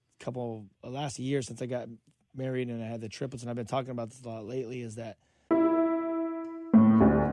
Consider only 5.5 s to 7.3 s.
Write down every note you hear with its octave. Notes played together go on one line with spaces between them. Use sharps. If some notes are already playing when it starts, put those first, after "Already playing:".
E4
A2
D2